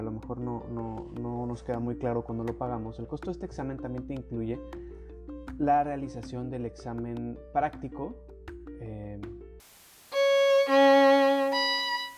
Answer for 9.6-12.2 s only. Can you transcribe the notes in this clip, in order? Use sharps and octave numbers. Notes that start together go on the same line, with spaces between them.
C#5
C#4
B5